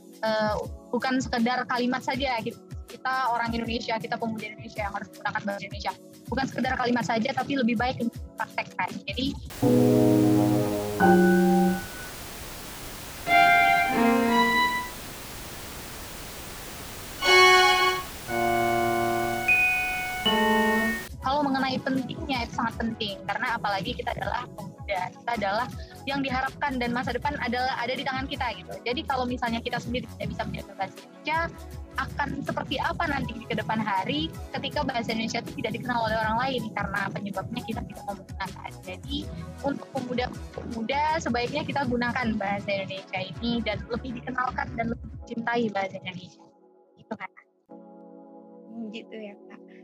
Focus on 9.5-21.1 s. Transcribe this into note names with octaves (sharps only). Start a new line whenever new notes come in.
G#2 B2 B3
F#3 F4 G5 F#6
F5 G5
A#3 C4
B5
F#4 G#5 C#6 F#6
A#2 F#5
D#7
G#3 A3 F#4 F#7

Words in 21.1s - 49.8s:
kalau mengenai pentingnya itu sangat penting karena apalagi kita adalah pemuda, kita adalah yang diharapkan dan masa depan adalah ada di tangan kita gitu. Jadi kalau misalnya kita sendiri tidak bisa menjaga bahasa Indonesia, akan seperti apa nanti di ke depan hari ketika bahasa Indonesia itu tidak dikenal oleh orang lain karena penyebabnya kita tidak menggunakan. Jadi untuk pemuda-pemuda sebaiknya kita gunakan bahasa Indonesia ini dan lebih dikenalkan dan lebih dicintai bahasa Indonesia. Itu kan? Gitu ya kak.